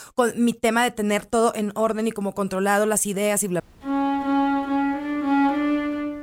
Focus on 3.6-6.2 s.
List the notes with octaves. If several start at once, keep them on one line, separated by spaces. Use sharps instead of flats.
C#4
C#4
C#4
D4
C#4
D4